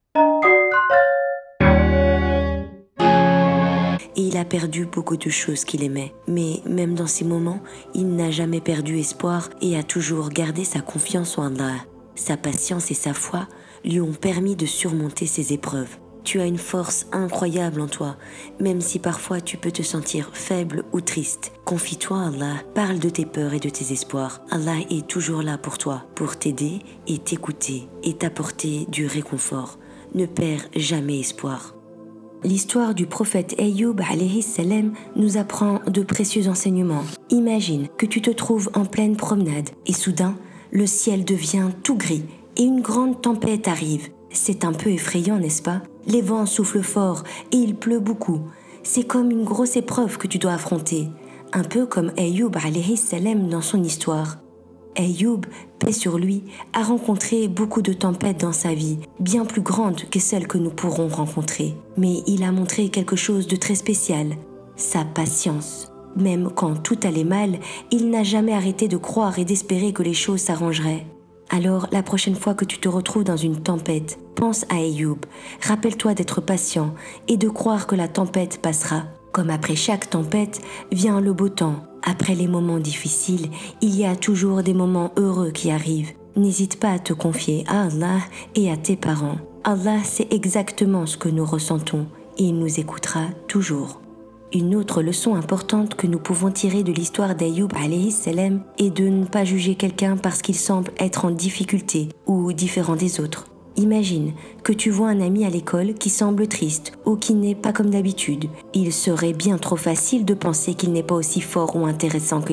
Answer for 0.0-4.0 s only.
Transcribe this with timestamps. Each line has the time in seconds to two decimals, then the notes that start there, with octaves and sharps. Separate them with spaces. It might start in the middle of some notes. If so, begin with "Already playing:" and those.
0.15 D4 D#5 A#5
0.42 F#4 D5 F#5 D#6 C7
0.72 C6 F#6
0.90 C#5 F5 F6 A6
1.61 D#2 G3 C#4 F4 C#5 F#5
3.00 F2 C#3 A3 F4 G#4 C#5